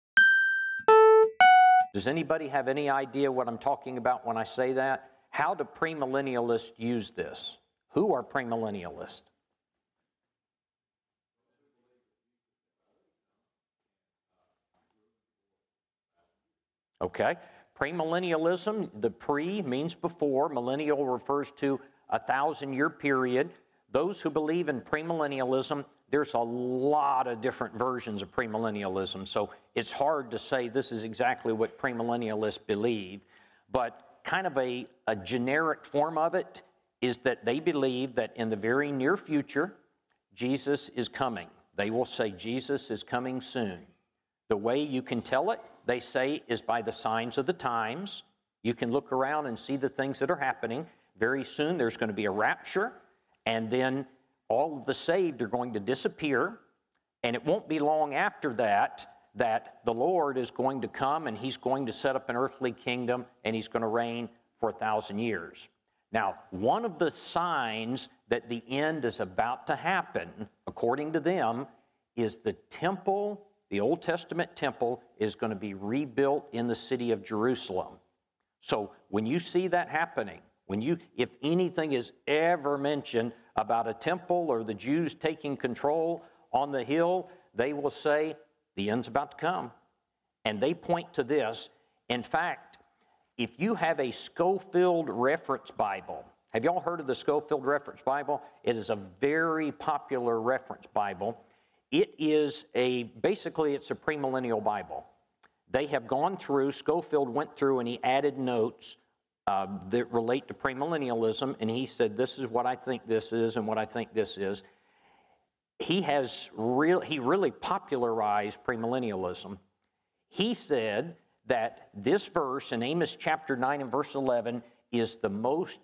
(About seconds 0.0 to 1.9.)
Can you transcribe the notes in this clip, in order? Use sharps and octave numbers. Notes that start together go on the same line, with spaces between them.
G6
A4
F#5